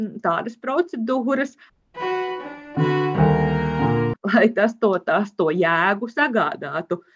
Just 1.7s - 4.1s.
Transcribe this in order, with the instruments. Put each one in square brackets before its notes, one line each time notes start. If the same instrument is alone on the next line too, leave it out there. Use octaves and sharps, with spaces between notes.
[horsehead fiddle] F#4 B4
D4
[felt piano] D3 [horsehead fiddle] F#4 B4
[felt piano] D2 D#3 G3 [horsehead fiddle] A#3 A#4
[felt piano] A#2 D3